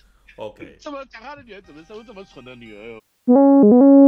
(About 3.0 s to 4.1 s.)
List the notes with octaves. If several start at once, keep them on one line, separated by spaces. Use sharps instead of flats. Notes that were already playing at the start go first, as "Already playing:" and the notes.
B3
C#4
G#3
B3
C#4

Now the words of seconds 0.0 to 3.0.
，OK。这么讲他的女儿怎么生出这么蠢的女儿？